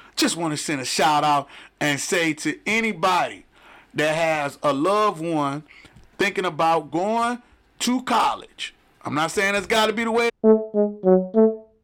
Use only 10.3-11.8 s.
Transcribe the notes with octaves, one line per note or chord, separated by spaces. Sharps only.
A3
G#3
F#3
A3